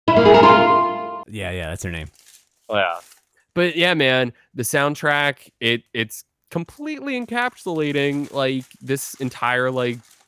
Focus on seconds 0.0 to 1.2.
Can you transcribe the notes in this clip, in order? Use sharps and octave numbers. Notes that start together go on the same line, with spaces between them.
E4
A#3
G#4
A#4
F4